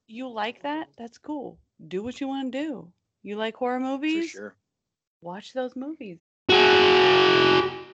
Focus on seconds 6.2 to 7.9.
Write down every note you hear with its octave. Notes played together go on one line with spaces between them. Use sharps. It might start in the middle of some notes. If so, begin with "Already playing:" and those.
F#4 G#4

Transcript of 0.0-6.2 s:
You like that? That's cool. Do what you want to do. You like horror movies? For sure. Watch those movies.